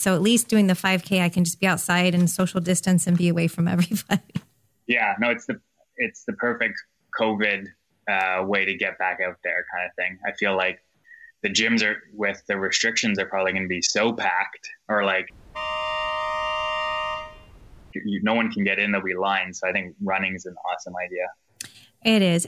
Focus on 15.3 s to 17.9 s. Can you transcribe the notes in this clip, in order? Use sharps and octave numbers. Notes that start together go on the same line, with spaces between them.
D#5 A#5 C6 D6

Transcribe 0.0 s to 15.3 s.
So at least doing the 5K, I can just be outside and social distance and be away from everybody. Yeah, no, it's the it's the perfect COVID uh, way to get back out there kind of thing. I feel like the gyms are with the restrictions are probably going to be so packed or like